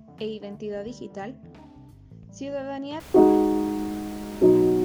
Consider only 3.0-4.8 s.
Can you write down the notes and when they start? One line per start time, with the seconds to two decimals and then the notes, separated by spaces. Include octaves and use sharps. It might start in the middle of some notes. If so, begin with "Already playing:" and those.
3.14 G#3 D#4 F#4
4.41 B2 F#3 B3 D#4 F#4